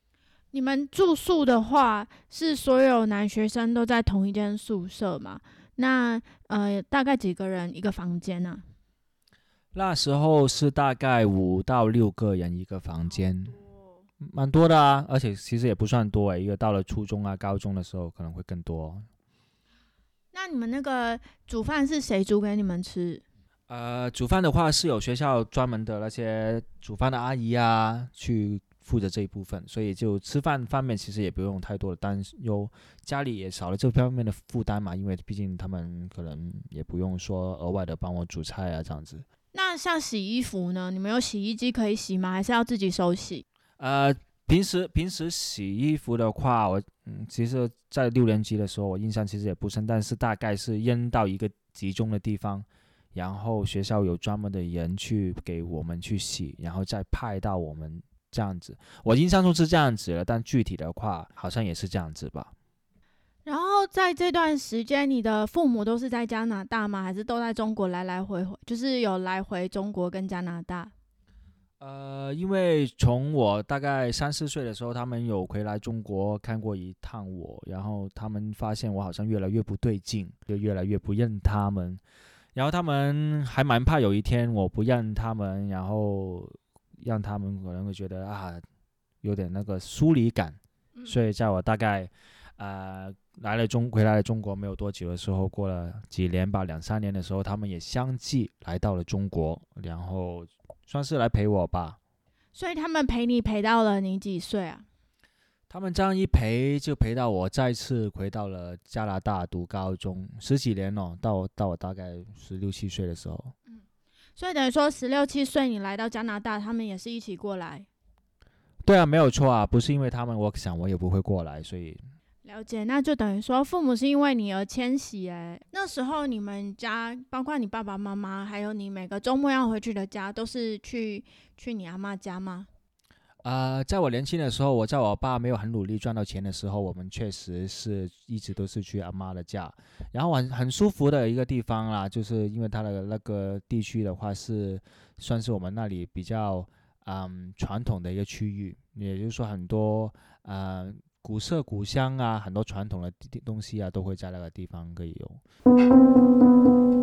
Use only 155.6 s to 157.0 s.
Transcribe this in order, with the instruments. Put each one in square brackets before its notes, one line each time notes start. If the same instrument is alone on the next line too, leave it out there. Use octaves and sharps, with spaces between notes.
[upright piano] B3
C4
B3
B3
B3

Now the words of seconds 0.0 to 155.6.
你们住宿的话是所有男学生都在同一间宿舍吗？那呃，大概几个人一个房间呢？那时候是大概五到六个人一个房间，蛮多的啊。而且其实也不算多诶，一个到了初中啊、高中的时候可能会更多。那你们那个煮饭是谁煮给你们吃？呃，煮饭的话是有学校专门的那些煮饭的阿姨啊，去负责这一部分，所以就吃饭方面其实也不用太多的担忧，家里也少了这方面的负担嘛，因为毕竟他们可能也不用说额外的帮我煮菜啊这样子。那像洗衣服呢？你们有洗衣机可以洗吗？还是要自己手洗？呃，平时平时洗衣服的话，我嗯，其实在六年级的时候，我印象其实也不深，但是大概是扔到一个集中的地方。然后学校有专门的人去给我们去洗，然后再派到我们这样子。我印象中是这样子了，但具体的话好像也是这样子吧。然后在这段时间，你的父母都是在加拿大吗？还是都在中国来来回回？就是有来回中国跟加拿大？呃，因为从我大概三四岁的时候，他们有回来中国看过一趟我，然后他们发现我好像越来越不对劲，就越来越不认他们。然后他们还蛮怕有一天我不认他们，然后让他们可能会觉得啊，有点那个疏离感。所以在我大概呃来了中回来了中国没有多久的时候，过了几年吧，两三年的时候，他们也相继来到了中国，然后算是来陪我吧。所以他们陪你陪到了你几岁啊？他们这样一陪就陪到我再次回到了加拿大读高中，十几年了，到我到我大概十六七岁的时候。嗯，所以等于说十六七岁你来到加拿大，他们也是一起过来。对啊，没有错啊，不是因为他们，我想我也不会过来，所以了解。那就等于说父母是因为你而迁徙哎。那时候你们家，包括你爸爸妈妈，还有你每个周末要回去的家，都是去去你阿妈家吗？呃，在我年轻的时候，我在我爸没有很努力赚到钱的时候，我们确实是一直都是去阿妈的家，然后很很舒服的一个地方啦，就是因为它的那个地区的话是算是我们那里比较嗯传统的一个区域，也就是说很多呃古色古香啊，很多传统的东西啊都会在那个地方可以有，